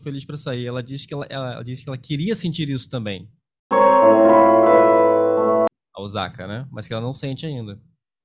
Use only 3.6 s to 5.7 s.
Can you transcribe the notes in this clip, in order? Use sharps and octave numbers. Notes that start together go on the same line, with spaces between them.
C4 A#4 C5 C#5
A2
F4 B5
B4 E5
A3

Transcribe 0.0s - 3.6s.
feliz para sair. Ela disse que ela, ela disse que ela queria sentir isso também,